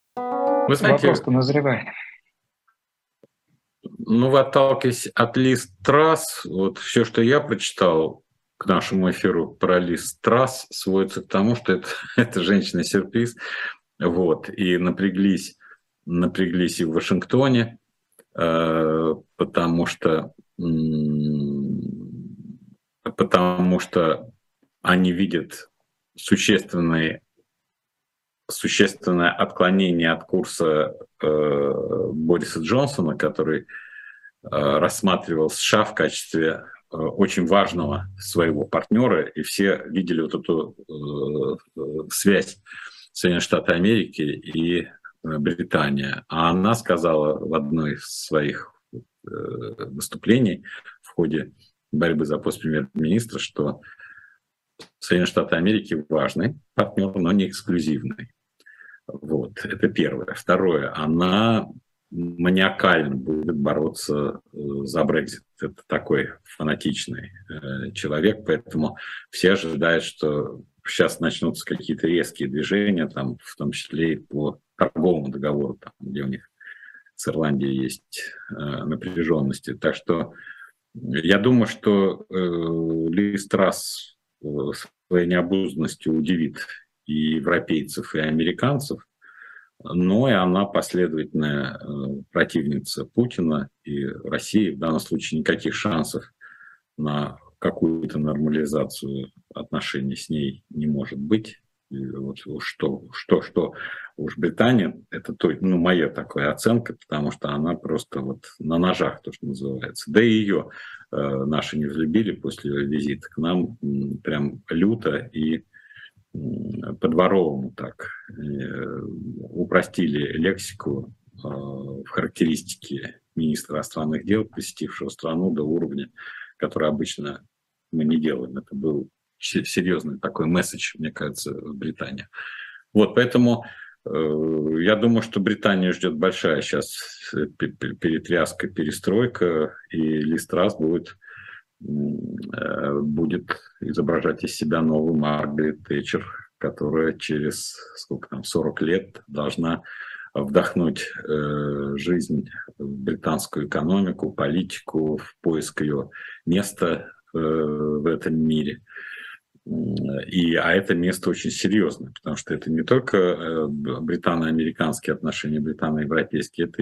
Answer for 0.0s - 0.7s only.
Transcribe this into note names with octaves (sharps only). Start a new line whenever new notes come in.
B3
C#4
D4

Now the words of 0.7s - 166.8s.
Вы знаете, вопрос-то назревает. Ну, вы отталкиваясь от лист трасс, вот все, что я прочитал, к нашему эфиру про Лиз Трасс сводится к тому, что это, это женщина-сюрприз. Вот. И напряглись, напряглись и в Вашингтоне, э, потому что, потому что они видят существенные существенное отклонение от курса э, Бориса Джонсона, который э, рассматривал США в качестве очень важного своего партнера, и все видели вот эту э, связь Соединенных Штатов Америки и э, Британия. А она сказала в одной из своих выступлений в ходе борьбы за пост премьер-министра, что Соединенные Штаты Америки важный партнер, но не эксклюзивный. Вот, это первое. Второе, она маниакально будет бороться э, за Брекзит. Это такой фанатичный э, человек, поэтому все ожидают, что сейчас начнутся какие-то резкие движения, там, в том числе и по торговому договору, там, где у них с Ирландией есть э, напряженности. Так что я думаю, что э, Ли Страс э, своей необузданностью удивит и европейцев, и американцев но и она последовательная э, противница Путина и России. В данном случае никаких шансов на какую-то нормализацию отношений с ней не может быть. Вот что, что, что уж Британия, это то, ну, моя такая оценка, потому что она просто вот на ножах, то, что называется. Да и ее э, наши не взлюбили после визита к нам прям люто и по-дворовому так э, упростили лексику э, в характеристике министра иностранных дел, посетившего страну до уровня, который обычно мы не делаем. Это был серьезный такой месседж, мне кажется, в Британии. Вот, поэтому э, я думаю, что Британию ждет большая сейчас перетряска, перестройка, и Листрас будет будет изображать из себя новую Маргарет Тэтчер, которая через сколько там, 40 лет должна вдохнуть э, жизнь в британскую экономику, политику, в поиск ее места э, в этом мире. И, а это место очень серьезное, потому что это не только э, британо-американские отношения, британо-европейские, это